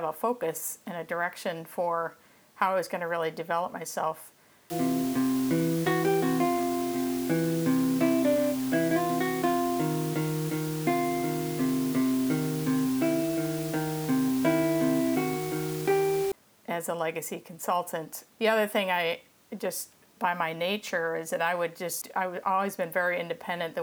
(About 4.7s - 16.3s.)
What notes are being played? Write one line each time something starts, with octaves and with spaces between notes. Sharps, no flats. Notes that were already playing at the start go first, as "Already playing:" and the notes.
Already playing: E3 F4
C3
C3
E3
E3 F#4
G4
C3 F#4
F4
C3
C3
E3
C3
C3 E4
D4
C3
E3 E4
E4
F4
C3
F#4
C3 F4
D#3
D#3
D#3
C3 F4
D#3
C3
C3
D#3
C3
D#3 E4
D#3
D#3
C3
D#3 E4
C3
D#3 F#4
D#3
D#3 G4